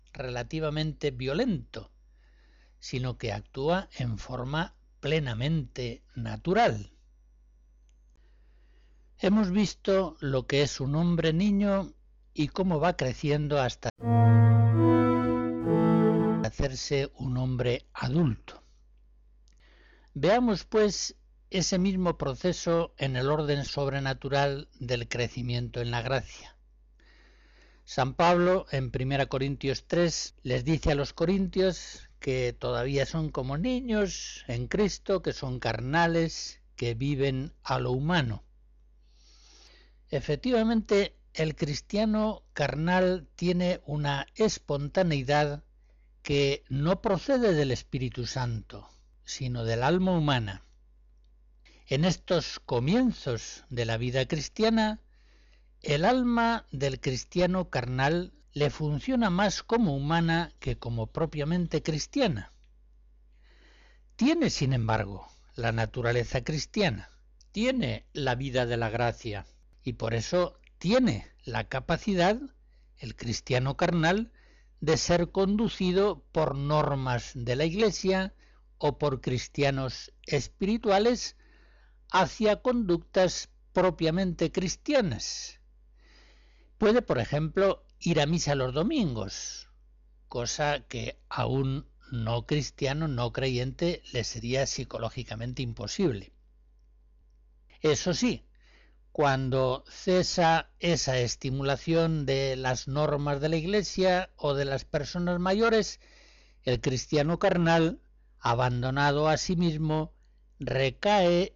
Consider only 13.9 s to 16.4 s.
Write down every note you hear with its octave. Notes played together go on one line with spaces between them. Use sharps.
A2 A#3
B3 E4
E3 A3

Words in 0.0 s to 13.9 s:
relativamente violento, sino que actúa en forma plenamente natural. Hemos visto lo que es un hombre niño y cómo va creciendo hasta